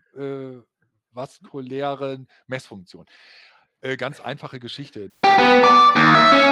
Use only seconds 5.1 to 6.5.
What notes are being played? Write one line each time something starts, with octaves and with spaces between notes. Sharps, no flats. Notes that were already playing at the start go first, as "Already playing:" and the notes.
G4
B3
D5
D#2
E5
C#4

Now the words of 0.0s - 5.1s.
äh, vaskulären Messfunktion. Äh, ganz einfache Geschichte.